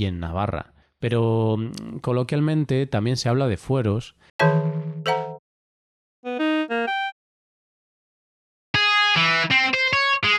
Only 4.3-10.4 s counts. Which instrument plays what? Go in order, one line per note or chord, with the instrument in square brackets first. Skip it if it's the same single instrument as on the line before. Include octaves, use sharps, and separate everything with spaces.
[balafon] D#3 E3 G#4 C#5 E5 A5
A4 C5 E5 F#5 A#5
[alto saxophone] B3
D#4
A#3
G5
[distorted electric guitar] G#4
E3
C4
C5
C#5
G#3